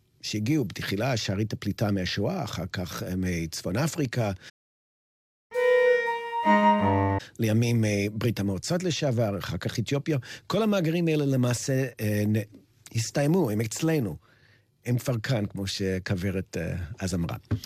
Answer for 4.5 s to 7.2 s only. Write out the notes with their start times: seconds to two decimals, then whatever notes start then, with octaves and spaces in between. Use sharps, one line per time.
5.54 A#4 B4
6.06 A#5
6.44 G#3 D#4
6.79 G2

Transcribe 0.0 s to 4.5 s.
שהגיעו בתחילה שארית הפליטה מהשואה, אחר כך אה, מצפון אפריקה,